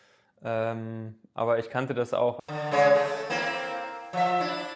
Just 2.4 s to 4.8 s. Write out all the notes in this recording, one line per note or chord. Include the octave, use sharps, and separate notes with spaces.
D3
C#3 G#3 C#5
A3
A#3 C4 E4
F3 E5
D4 E4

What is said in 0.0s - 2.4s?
Ähm, aber ich kannte das auch.